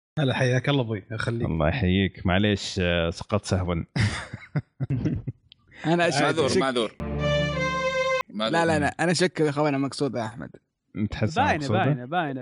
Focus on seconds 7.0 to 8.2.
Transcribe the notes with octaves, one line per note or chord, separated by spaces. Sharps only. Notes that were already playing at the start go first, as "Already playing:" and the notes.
Already playing: D2 D3 F3
D5
C5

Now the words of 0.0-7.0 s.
هلا حياك الله أبوي. خليك. الله يحييك. معليش آه، سقطت سهوا أنا أشك- معذور معذور.